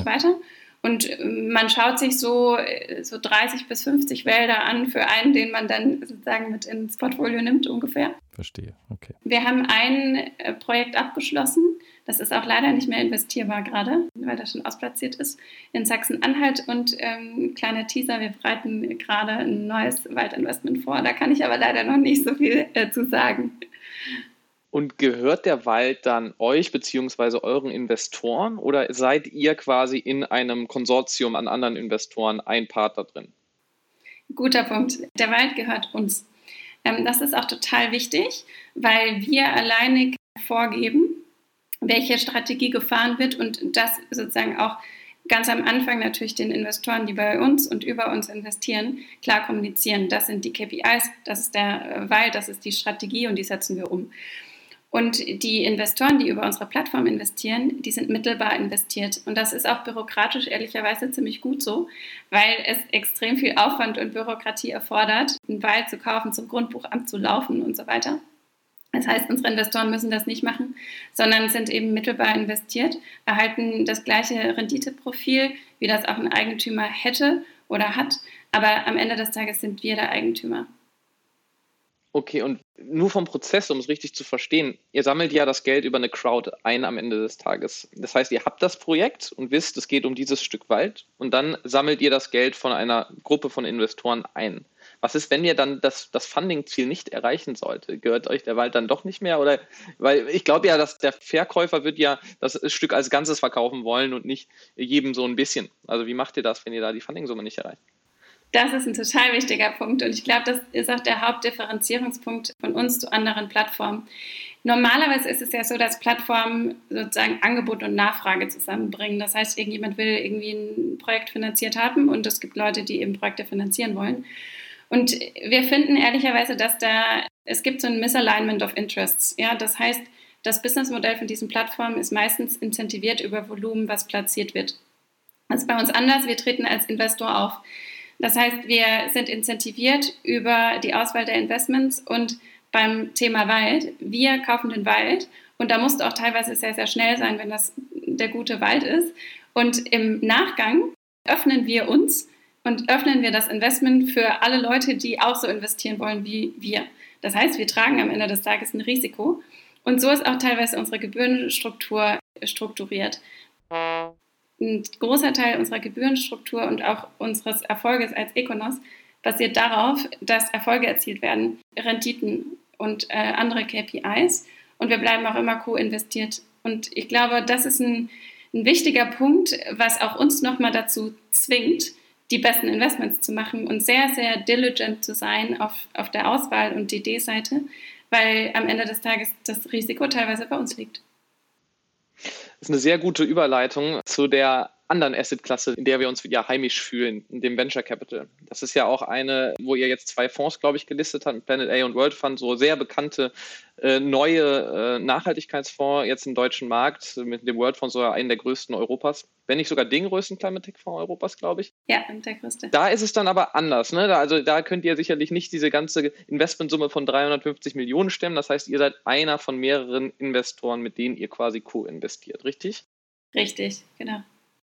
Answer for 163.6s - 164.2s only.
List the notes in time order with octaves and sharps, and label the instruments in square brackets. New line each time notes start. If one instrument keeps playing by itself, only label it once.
[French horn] E3